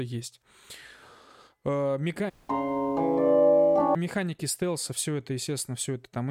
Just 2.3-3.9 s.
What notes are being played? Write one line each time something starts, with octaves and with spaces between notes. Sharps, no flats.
C#3 A#5 C6
E3
D5
C#4 D4 G4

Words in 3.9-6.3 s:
механики стелса, все это, естественно, все это там